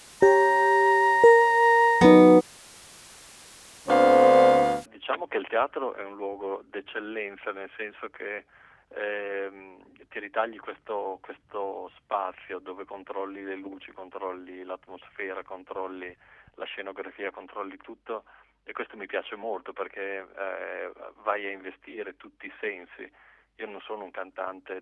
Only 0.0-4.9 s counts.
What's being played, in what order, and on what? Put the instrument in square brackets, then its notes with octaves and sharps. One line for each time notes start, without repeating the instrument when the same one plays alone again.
[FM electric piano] G4 [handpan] C#5 [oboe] A#5
[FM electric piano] A#4
[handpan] F#3 D#4 [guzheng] B3
[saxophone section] D2 B3 F5 [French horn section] D3 C4 C5